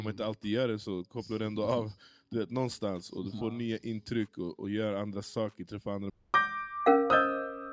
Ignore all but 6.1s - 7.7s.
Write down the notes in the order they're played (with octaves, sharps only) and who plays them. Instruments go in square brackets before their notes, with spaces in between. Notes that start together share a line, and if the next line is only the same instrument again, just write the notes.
[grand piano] D6 G6 A#6
[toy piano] C#4 A#4 F5
[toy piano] C5 D#5 [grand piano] D#6 E6 G6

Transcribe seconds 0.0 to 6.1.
om man inte alltid gör det så kopplar du ändå av du vet, någonstans. Och du får nya intryck och, och gör andra saker, träffar andra